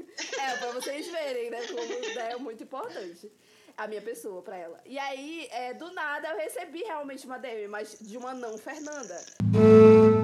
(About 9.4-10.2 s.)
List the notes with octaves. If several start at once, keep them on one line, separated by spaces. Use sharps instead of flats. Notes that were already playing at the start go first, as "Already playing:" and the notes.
Already playing: A2 E3 G3 B3
A3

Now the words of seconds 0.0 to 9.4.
É, pra vocês verem, né? Como né, é muito importante a minha pessoa pra ela. E aí, é, do nada, eu recebi realmente uma DM, mas de uma não Fernanda.